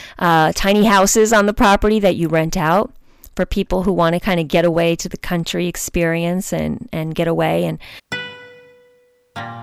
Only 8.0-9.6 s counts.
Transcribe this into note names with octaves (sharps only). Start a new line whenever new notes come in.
B4
A#2 G3 A#3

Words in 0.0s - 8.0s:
uh, tiny houses on the property that you rent out for people who want to kind of get away to the country experience and, and get away and